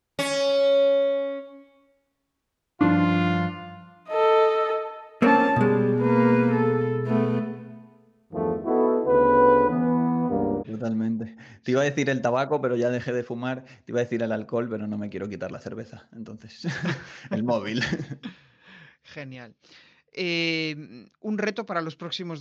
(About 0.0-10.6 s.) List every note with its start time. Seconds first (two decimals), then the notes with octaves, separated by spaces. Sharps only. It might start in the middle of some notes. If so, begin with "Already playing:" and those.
0.19 C#4
2.81 G2 F3 D4 F4
4.08 A4 D#5
5.22 A#3 C4 C#4 C#5 A5
5.56 B2 G3 G#3
6.02 A#3 B4
6.52 A4
7.07 A3 B3
8.32 E2 G2 D#3 F3 A3
8.65 B3 D#4 E4 F#4 A4
9.06 D2 C#3 B3 B4
9.69 E3 B3
10.29 C#2 G2 A#3